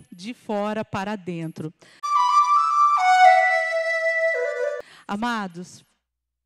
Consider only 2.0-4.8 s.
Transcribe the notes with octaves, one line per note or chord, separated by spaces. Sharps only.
D6
B5
D6
D6
E6
D6
F#5
E5
B4
D5
B4
D5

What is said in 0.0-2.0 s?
de fora para dentro.